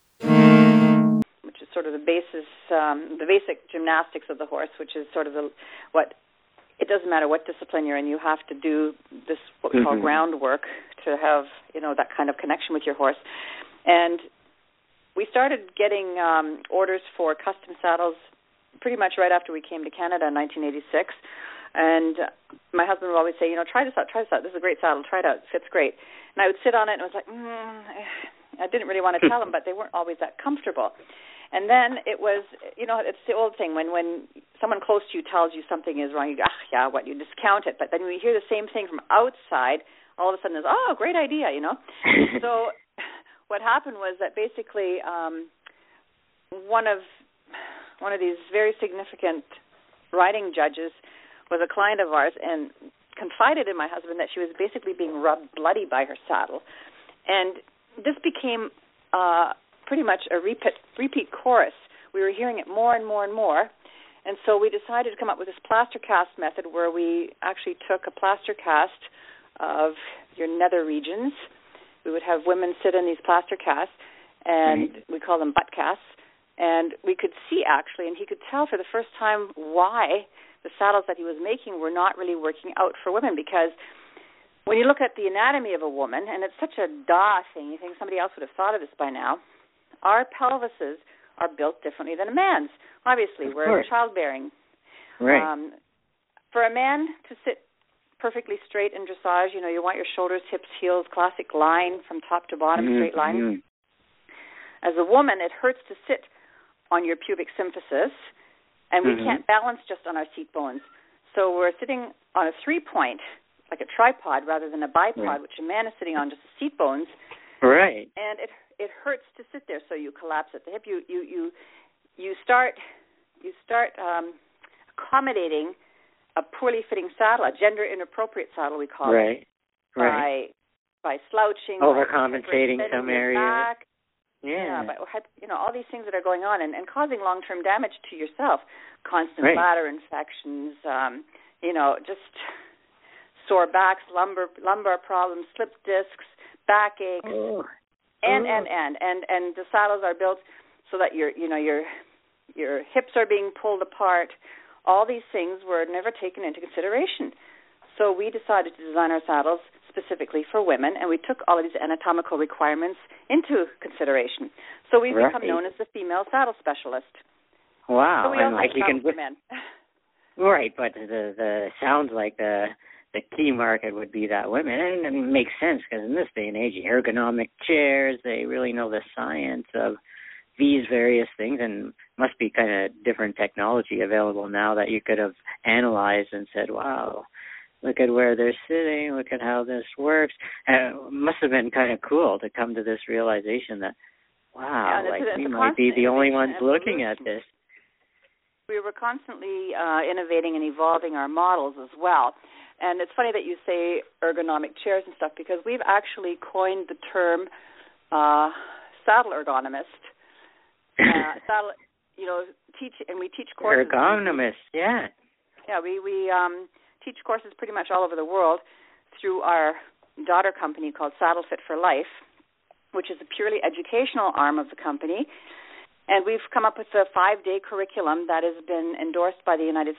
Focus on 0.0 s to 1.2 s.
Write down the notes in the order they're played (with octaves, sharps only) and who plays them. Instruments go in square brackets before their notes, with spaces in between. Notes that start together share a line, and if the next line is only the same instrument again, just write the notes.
[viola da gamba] D#3 A3 A#3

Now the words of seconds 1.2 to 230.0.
which is sort of the basis, um, the basic gymnastics of the horse, which is sort of the, what it doesn't matter what discipline you're in, you have to do this what we mm-hmm. call groundwork to have you know that kind of connection with your horse. And we started getting um, orders for custom saddles pretty much right after we came to Canada in 1986. And my husband would always say, you know, try this out, try this out. This is a great saddle. Try it out. It fits great. And I would sit on it and I was like, mm, I didn't really want to tell him, but they weren't always that comfortable. And then it was, you know, it's the old thing when when someone close to you tells you something is wrong, you go, ah, yeah, what you discount it. But then when you hear the same thing from outside, all of a sudden, there's oh, great idea, you know. so what happened was that basically um, one of one of these very significant riding judges was a client of ours and confided in my husband that she was basically being rubbed bloody by her saddle. And this became uh, pretty much a repeat, repeat chorus. We were hearing it more and more and more. And so we decided to come up with this plaster cast method where we actually took a plaster cast of your nether regions. We would have women sit in these plaster casts, and mm-hmm. we call them butt casts. And we could see actually, and he could tell for the first time why the saddles that he was making were not really working out for women because when you look at the anatomy of a woman, and it's such a da thing, you think somebody else would have thought of this by now, our pelvises are built differently than a man's. Obviously, of we're course. childbearing. Right. Um, for a man to sit perfectly straight in dressage, you know, you want your shoulders, hips, heels, classic line from top to bottom, mm-hmm. straight line. As a woman, it hurts to sit on your pubic symphysis, and we mm-hmm. can't balance just on our seat bones. So we're sitting on a three-point, like a tripod, rather than a bipod, right. which a man is sitting on just the seat bones. Right. And it it hurts to sit there, so you collapse at the hip. You you you you start you start um, accommodating a poorly fitting saddle, a gender inappropriate saddle, we call right. it, right. by by slouching, overcompensating by some areas. Back, yeah. yeah, but you know all these things that are going on and, and causing long-term damage to yourself, constant right. bladder infections, um, you know, just sore backs, lumbar lumbar problems, slip discs, backaches, oh. And oh. and and and and the saddles are built so that your you know your your hips are being pulled apart. All these things were never taken into consideration. So we decided to design our saddles specifically for women, and we took all of these anatomical requirements into consideration. So we've right. become known as the female saddle specialist. Wow! So we and like you can, men. right? But the the sounds like the the key market would be that women, and it makes sense because in this day and age, ergonomic chairs, they really know the science of these various things, and must be kind of different technology available now that you could have analyzed and said, "Wow, look at where they're sitting, look at how this works." And it must have been kind of cool to come to this realization that, wow, yeah, like we might be the only ones looking at this. We were constantly uh, innovating and evolving our models as well. And it's funny that you say ergonomic chairs and stuff because we've actually coined the term uh, saddle ergonomist. Uh, saddle, you know, teach and we teach courses. Ergonomist, yeah. Yeah, we we um, teach courses pretty much all over the world through our daughter company called Saddle Fit for Life, which is a purely educational arm of the company. And we've come up with a five-day curriculum that has been endorsed by the United